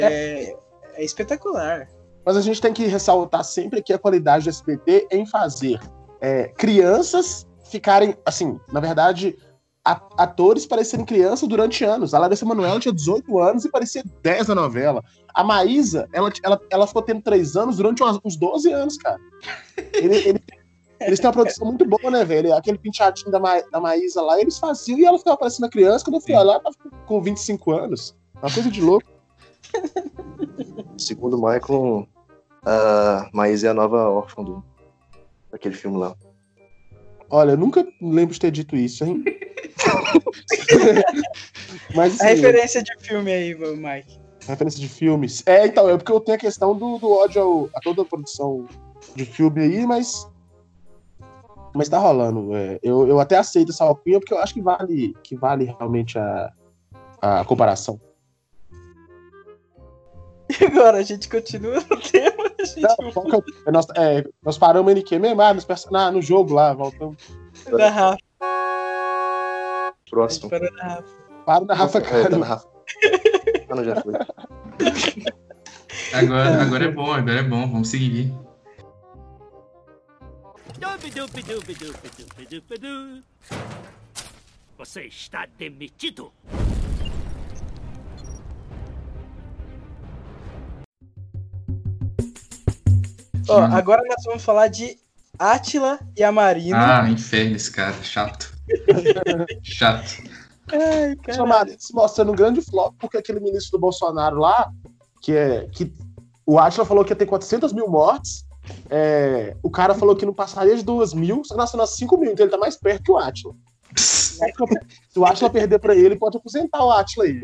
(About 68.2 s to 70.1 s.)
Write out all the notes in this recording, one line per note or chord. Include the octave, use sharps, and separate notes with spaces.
F#4 C#5 G#5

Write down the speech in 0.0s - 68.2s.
É, é espetacular. Mas a gente tem que ressaltar sempre que a qualidade do SBT em fazer é, crianças ficarem, assim, na verdade, atores parecerem crianças durante anos. A Larissa Manoela tinha 18 anos e parecia 10 na novela. A Maísa, ela, ela, ela ficou tendo 3 anos durante uns 12 anos, cara. Ele- ele- eles têm uma produção muito boa, né, velho? Aquele penteadinho da, Ma, da Maísa lá, eles faziam e ela ficava parecendo criança. Quando eu fui olhar, ela tava com 25 anos. Uma coisa de louco. segundo o Michael, a Maísa é a nova órfã do, daquele filme lá. Olha, eu nunca lembro de ter dito isso, hein? Mas A assim, referência de filme aí, Mike. referência de filmes. É, então, é porque eu tenho a questão do, do ódio ao- a toda a produção de filme aí, mas. Mas tá rolando. é. eu, eu até aceito essa alcunha porque eu acho que vale, que vale realmente a, a comparação. E agora, a gente continua no tema. A gente Não, é é, nós, é, nós paramos em que mesmo? Ah, nos perso- na- no jogo lá, voltamos. na Rafa.